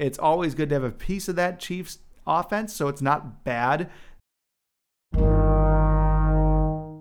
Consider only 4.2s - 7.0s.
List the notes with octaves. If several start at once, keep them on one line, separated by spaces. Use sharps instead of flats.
D1 G1 D#3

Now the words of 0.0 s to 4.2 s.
It's always good to have a piece of that Chiefs offense, so it's not bad